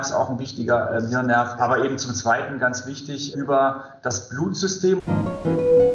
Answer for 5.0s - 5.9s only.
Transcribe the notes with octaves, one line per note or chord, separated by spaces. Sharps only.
F2 G#2 D#3 F3 A#3 D4
C#5
E3 A#3 C#4 F#4
B4
C#4 F#5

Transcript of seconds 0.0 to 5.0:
ist auch ein wichtiger äh, Hirnnerv. Aber eben zum Zweiten ganz wichtig über das Blutsystem